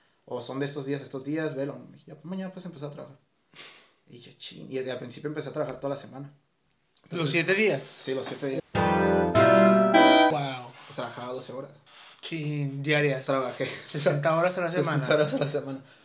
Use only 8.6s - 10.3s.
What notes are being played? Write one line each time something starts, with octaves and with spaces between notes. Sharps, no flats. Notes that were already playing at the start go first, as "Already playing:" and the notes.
F2 D#3 F3 G3 B4
B2 G3 A#3 E4 F4 E5
C#4 D#4 E4 B4 G5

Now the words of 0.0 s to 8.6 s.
o son de estos días, estos días, velo. Ya, mañana puedes empezar a trabajar. Y yo, ching, y desde al principio empecé a trabajar toda la semana. ¿Los siete días? Sí, los siete días.